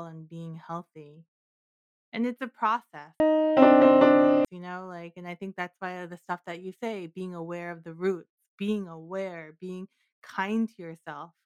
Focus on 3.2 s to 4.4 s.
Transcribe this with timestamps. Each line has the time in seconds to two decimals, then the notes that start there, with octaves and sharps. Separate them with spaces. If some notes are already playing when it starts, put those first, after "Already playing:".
Already playing: D#4
3.57 C4
3.62 D4
3.81 C4
4.01 D4